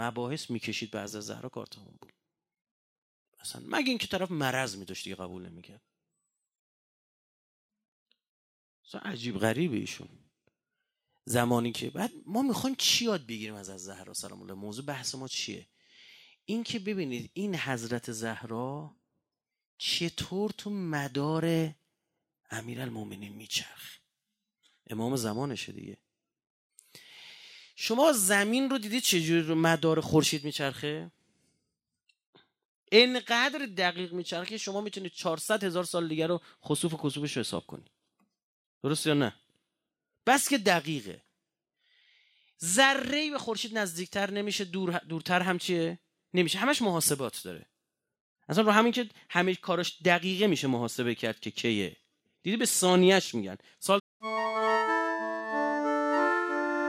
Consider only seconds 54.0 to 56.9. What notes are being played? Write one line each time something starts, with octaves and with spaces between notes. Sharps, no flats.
A3 C#6
A#5
C#6
A4
C#6
A#5
E4 A5
A3
D4
A4
A#5
F4 A5
D4